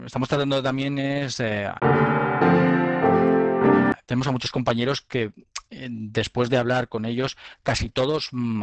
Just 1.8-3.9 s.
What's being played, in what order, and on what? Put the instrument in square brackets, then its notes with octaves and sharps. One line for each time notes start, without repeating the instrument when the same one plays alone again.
[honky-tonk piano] F1 D#2 D3
D3 F3 C4
C3 F3 A3 C4 G4
C2 C3 G3 A#3 D4